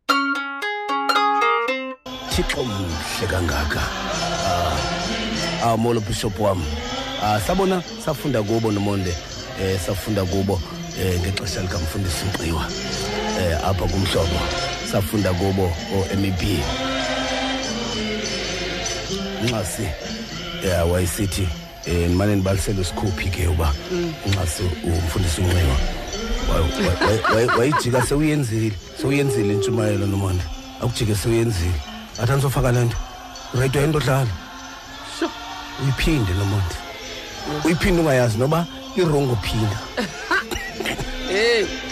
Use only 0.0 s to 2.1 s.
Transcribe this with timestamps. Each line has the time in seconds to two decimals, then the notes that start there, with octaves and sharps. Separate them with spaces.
0.09 C#4 F6
0.35 C#4
0.62 G#4
0.89 C#4
1.09 F6
1.15 G#4 D#6
1.41 A#3
1.68 C4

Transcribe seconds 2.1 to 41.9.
thixo mhle kangaka. Ah molo bishop wami ah sabona safunda kubo nomonde eh safunda kubo eh ngexesha likamfundisi Nqiwa eh apha kumhlobo safunda kubo o MEB Nxasi yeah wayisithi eh nimane nibalisele isikhuphi ke uba Nxasi umfundisi Nqiwa wayijika sewuyenzile sewuyenzile intshumayelo nomonde. Akujike sewuyenzile. Athi anizofaka le nto radio yento dlala uyiphinde nomonde. Uyiphinde ungayazi noba irongo phinda hey.